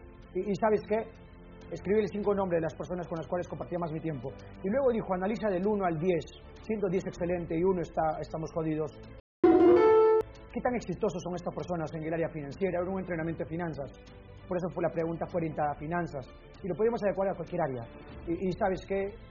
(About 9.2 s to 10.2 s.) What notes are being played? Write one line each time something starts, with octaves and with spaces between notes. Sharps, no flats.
F#4
D#4
F4
B4
A4